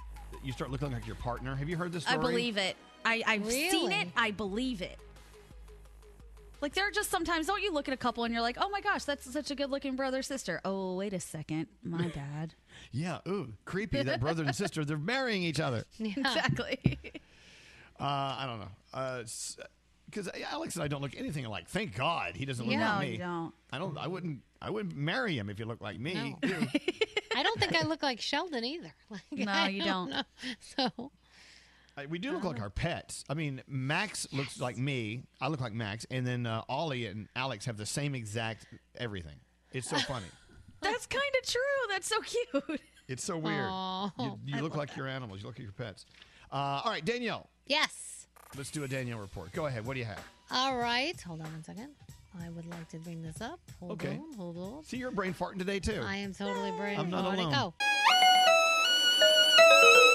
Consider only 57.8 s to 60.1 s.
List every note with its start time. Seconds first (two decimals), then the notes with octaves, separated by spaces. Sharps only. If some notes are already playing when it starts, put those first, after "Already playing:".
Already playing: G#5
58.10 F#5 F#6
58.22 F#5
58.35 F#5
58.47 E5 E6
58.84 F#6
59.22 D#5
59.58 E5 E6
59.70 C#5
59.82 A#4
59.95 B4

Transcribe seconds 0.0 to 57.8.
you start looking like your partner. Have you heard this story? I believe it. I, I've seen it. I believe it. Like there are just sometimes don't you look at a couple and you're like, oh my gosh, that's such a good looking brother sister. Oh wait a second, my bad. Yeah, ooh, creepy. That brother and sister, they're marrying each other. Exactly. Uh, I don't know. Because Alex and I don't look anything alike. Thank God he doesn't look Yeah. like me. you don't. I don't. I wouldn't. I wouldn't marry him if he looked like me. No. I don't think I look like Sheldon either. Like, No, I you don't. know. So Uh, We do look like our pets. I mean, Max looks like me. I look like Max, and then uh, Ollie and Alex have the same exact everything. It's so funny. That's kind of true. That's so cute. It's so weird. Aw. You, you look like your animals. You look like your pets. Uh, all right, Danielle. yes. Let's do a Danielle report. Go ahead. What do you have? All right. Hold on one second. I would like to bring this up. Hold Okay. on. Hold on. See, you're brain farting today too. I am totally brain I'm not farting. alone.